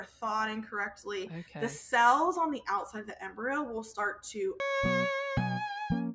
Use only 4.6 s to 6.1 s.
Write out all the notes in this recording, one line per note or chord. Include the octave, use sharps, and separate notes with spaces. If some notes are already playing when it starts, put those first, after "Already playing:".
Already playing: C#5
B2 F#3 B3
B2 F#3 B3 G#5
F3 A#3 C#4